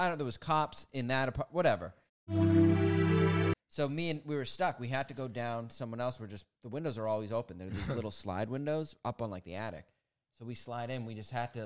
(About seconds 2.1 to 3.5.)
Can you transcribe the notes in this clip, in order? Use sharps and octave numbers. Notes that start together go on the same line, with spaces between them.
G2 E3 E4
G4
A4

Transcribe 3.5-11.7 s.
So me and we were stuck. We had to go down. Someone else. We're just the windows are always open. They're these little slide windows up on like the attic. So we slide in. We just had to